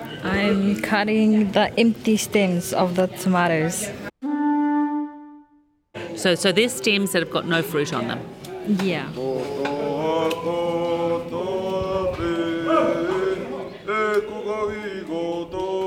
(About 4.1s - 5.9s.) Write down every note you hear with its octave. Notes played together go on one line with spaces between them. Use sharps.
C4
D4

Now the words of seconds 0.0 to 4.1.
I'm cutting the empty stems of the tomatoes.